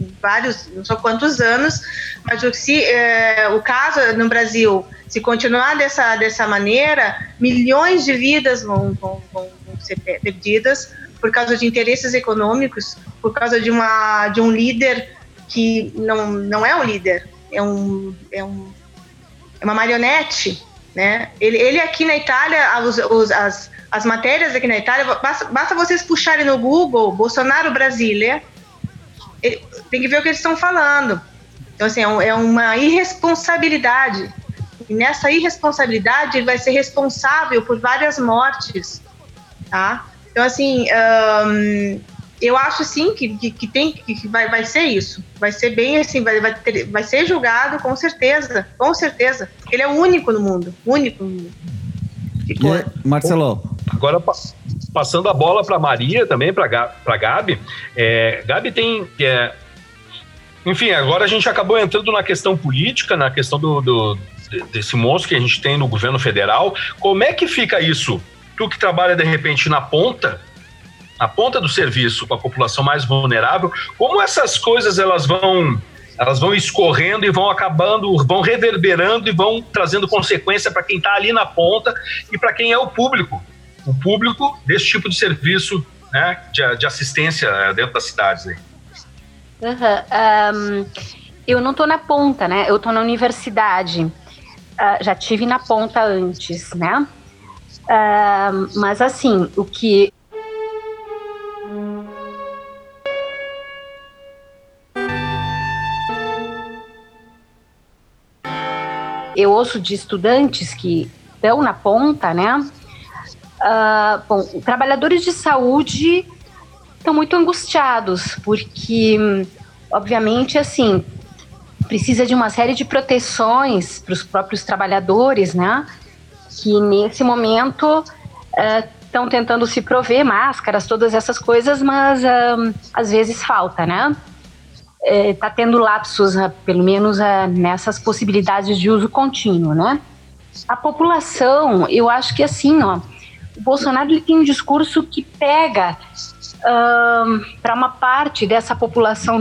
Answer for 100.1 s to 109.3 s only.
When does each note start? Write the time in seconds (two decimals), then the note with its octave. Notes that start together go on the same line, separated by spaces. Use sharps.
100.34 A4
101.05 G#4
101.68 G#3
102.11 C#5
103.06 C#5
104.96 B3 G4
105.09 G1 A5
106.09 A#3 A4
108.45 D#3 F#3 C4 A4